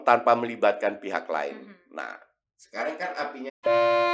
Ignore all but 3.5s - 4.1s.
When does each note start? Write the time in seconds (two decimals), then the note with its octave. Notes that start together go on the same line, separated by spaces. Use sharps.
3.66 F4 D5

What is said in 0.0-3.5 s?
tanpa melibatkan pihak lain. Mhm. Nah, sekarang kan apinya